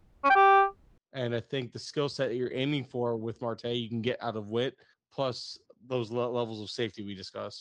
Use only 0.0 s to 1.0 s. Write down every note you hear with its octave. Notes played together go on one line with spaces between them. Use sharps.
C#4
G5
G4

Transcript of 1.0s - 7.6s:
And I think the skill set that you're aiming for with Marte, you can get out of Whit, plus those le- levels of safety we discussed.